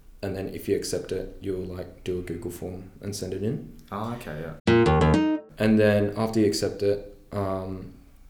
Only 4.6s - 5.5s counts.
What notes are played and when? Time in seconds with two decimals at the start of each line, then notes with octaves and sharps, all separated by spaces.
4.67 A#2
4.86 D#2
5.01 D#2
5.14 D#4